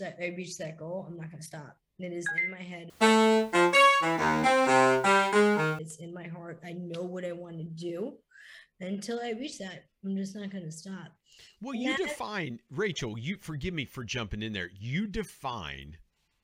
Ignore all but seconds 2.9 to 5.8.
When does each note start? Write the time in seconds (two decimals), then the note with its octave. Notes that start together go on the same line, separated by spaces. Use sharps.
3.01 A3
3.53 F3
3.74 C#5
4.02 E3
4.18 D#2
4.44 C4
4.67 C3
5.04 G3
5.33 G#3
5.57 D#3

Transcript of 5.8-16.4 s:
it's in my heart. I know what I want to do. Until I reach that, I'm just not going to stop. Well, you define, Rachel, you forgive me for jumping in there. You define